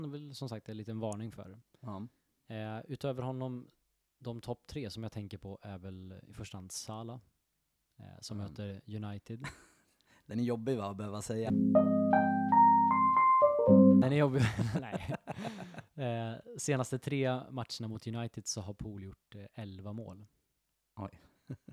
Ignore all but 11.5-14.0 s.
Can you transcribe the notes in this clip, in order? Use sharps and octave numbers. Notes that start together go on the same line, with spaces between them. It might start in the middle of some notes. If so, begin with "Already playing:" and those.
Already playing: G#2 F3 G#3 C4
D#5
G5
A#5
C6
C6
D5
A#4
G#2 G3 C4 C5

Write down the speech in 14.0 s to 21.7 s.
Den är jobbig. nej. Eh, senaste tre matcherna mot United så har Pool gjort eh, 11 mål. Oj.